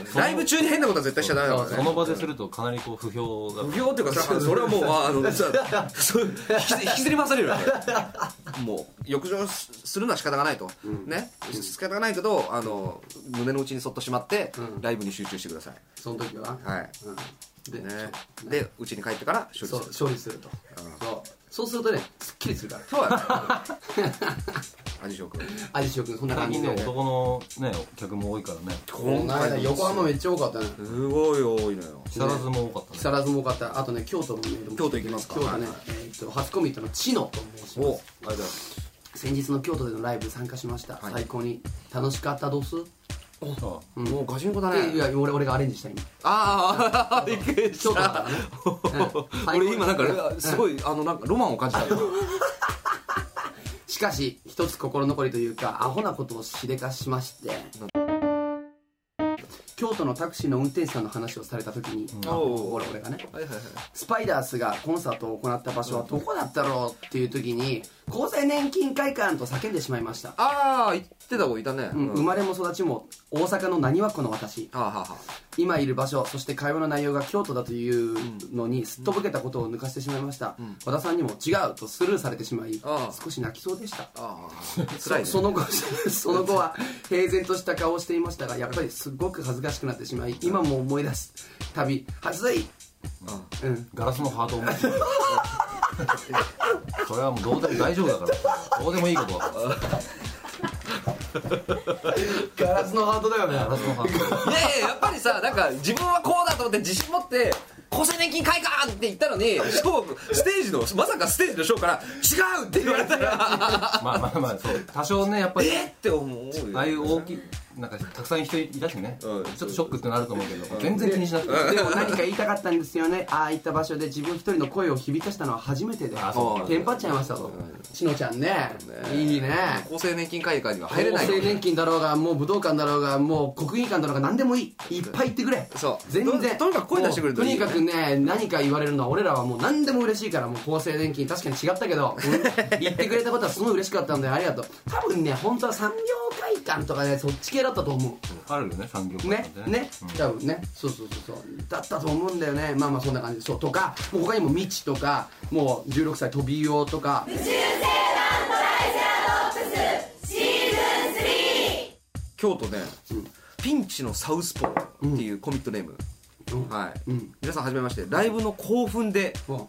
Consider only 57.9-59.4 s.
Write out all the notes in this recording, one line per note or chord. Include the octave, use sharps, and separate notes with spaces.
D4
D#4
D4
D#4